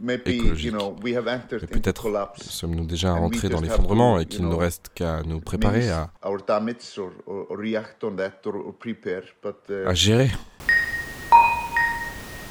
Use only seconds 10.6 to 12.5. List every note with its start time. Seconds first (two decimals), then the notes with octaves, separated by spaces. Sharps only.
10.69 A#6
11.32 A#5
11.77 A#6